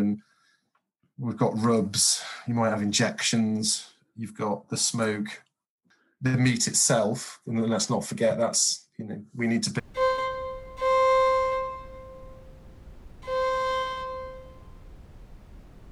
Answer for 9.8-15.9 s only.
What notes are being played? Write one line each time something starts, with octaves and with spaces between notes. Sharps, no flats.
C5
C5
C5